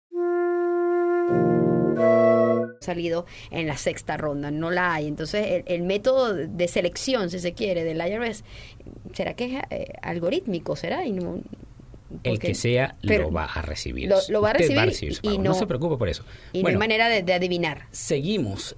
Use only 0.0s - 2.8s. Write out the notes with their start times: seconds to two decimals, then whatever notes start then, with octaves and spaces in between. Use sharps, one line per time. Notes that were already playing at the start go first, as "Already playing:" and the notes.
0.13 F4
1.29 D#2 A2 C3 F3
1.97 A#2 B4 E5 C#6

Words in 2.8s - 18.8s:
salido en la sexta ronda. No la hay. Entonces, el, el método de selección, si se quiere, del IRS, ¿será que es algo algorítmico, ¿será? Y no, el que sea lo va a recibir. Lo, va a recibir, y no, se preocupe por eso. Y no hay manera de, adivinar. Seguimos.